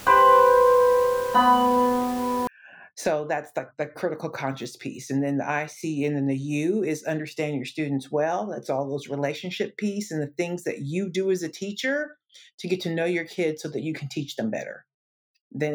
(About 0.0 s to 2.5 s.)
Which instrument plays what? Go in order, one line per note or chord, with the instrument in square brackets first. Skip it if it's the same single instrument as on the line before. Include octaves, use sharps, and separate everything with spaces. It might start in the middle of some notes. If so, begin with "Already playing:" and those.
[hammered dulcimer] G4 B4 C5
B3 B5